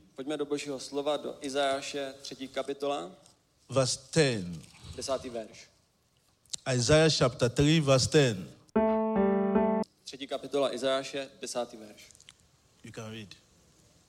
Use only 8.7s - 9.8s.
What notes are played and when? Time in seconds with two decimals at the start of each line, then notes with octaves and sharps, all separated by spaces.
8.76 A3
9.16 G3
9.55 A3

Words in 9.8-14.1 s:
3. kapitola Izajáše, 10. verš. You can read.